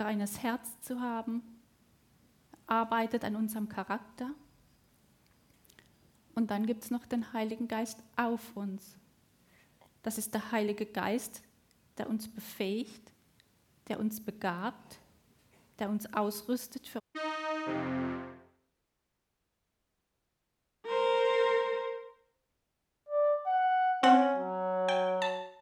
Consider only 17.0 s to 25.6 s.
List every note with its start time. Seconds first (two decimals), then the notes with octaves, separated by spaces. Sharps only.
17.15 D#4 D#5
17.66 F2 C3
20.86 A#4 C5
23.09 D5
23.47 F#5
24.03 C4 C#4 F#5
24.36 F#3
24.88 G5
25.22 A5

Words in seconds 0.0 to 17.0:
reines Herz zu haben, arbeitet an unserem Charakter. Und dann gibt es noch den Heiligen Geist auf uns. Das ist der Heilige Geist, der uns befähigt, der uns begabt, der uns ausrüstet für